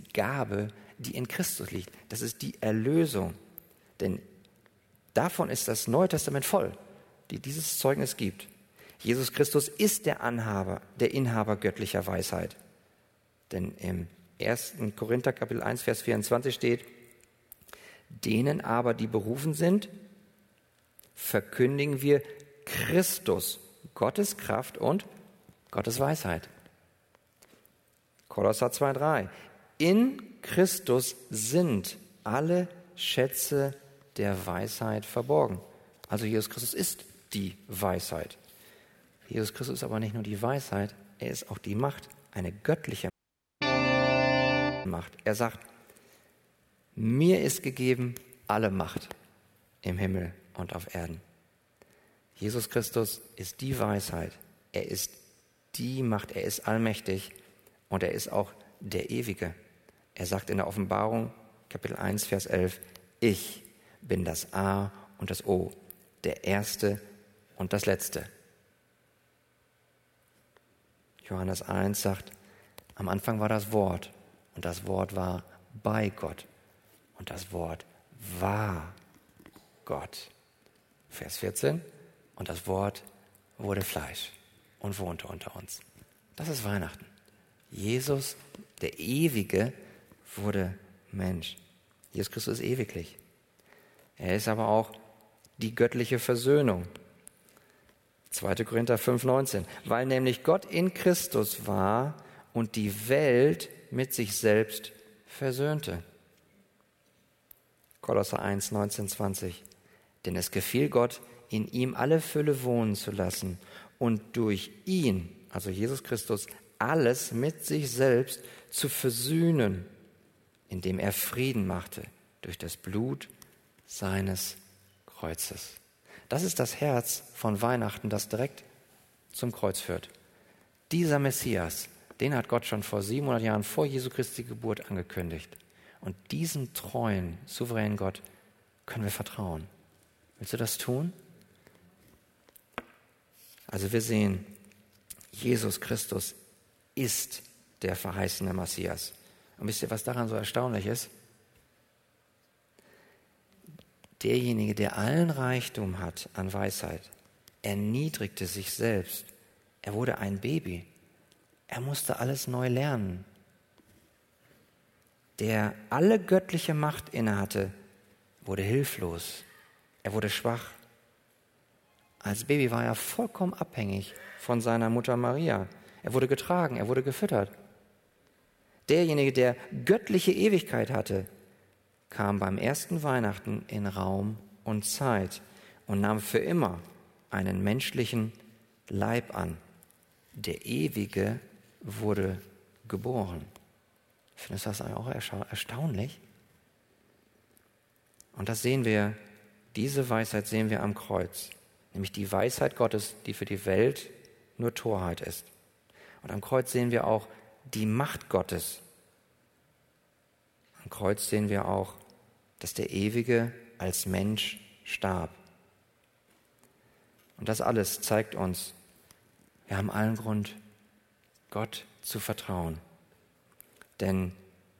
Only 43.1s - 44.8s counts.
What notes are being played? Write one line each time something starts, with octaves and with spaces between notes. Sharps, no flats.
D#2 C3 D4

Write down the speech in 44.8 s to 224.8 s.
Macht. Er sagt, mir ist gegeben alle Macht im Himmel und auf Erden. Jesus Christus ist die Weisheit, er ist die Macht, er ist allmächtig und er ist auch der Ewige. Er sagt in der Offenbarung, Kapitel 1, Vers 11, ich bin das A und das O, der Erste und das Letzte. Johannes 1 sagt, am Anfang war das Wort und das Wort war bei Gott und das Wort war Gott. Vers 14, und das Wort wurde Fleisch und wohnte unter uns. Das ist Weihnachten. Jesus, der Ewige, wurde Mensch. Jesus Christus ist ewiglich. Er ist aber auch die göttliche Versöhnung. 2. Korinther 5,19. Weil nämlich Gott in Christus war und die Welt mit sich selbst versöhnte. Kolosser 1, 19, 20. Denn es gefiel Gott, in ihm alle Fülle wohnen zu lassen und durch ihn, also Jesus Christus, alles mit sich selbst zu versöhnen, indem er Frieden machte durch das Blut seines Kreuzes. Das ist das Herz von Weihnachten, das direkt zum Kreuz führt. Dieser Messias, den hat Gott schon vor 700 Jahren vor Jesu Christi Geburt angekündigt. Und diesem treuen, souveränen Gott können wir vertrauen. Willst du das tun? Also wir sehen, Jesus Christus ist der verheißene Messias. Und wisst ihr, was daran so erstaunlich ist? Derjenige, der allen Reichtum hat an Weisheit, erniedrigte sich selbst. Er wurde ein Baby. Er musste alles neu lernen. Der alle göttliche Macht innehatte, wurde hilflos. Er wurde schwach. Als Baby war er vollkommen abhängig von seiner Mutter Maria. Er wurde getragen, er wurde gefüttert. Derjenige, der göttliche Ewigkeit hatte, kam beim ersten Weihnachten in Raum und Zeit und nahm für immer einen menschlichen Leib an. Der Ewige wurde geboren. Findest du das auch erstaunlich? Und das sehen wir, diese Weisheit sehen wir am Kreuz, nämlich die Weisheit Gottes, die für die Welt nur Torheit ist. Und am Kreuz sehen wir auch die Macht Gottes. Am Kreuz sehen wir auch, dass der Ewige als Mensch starb. Und das alles zeigt uns, wir haben allen Grund, Gott zu vertrauen. Denn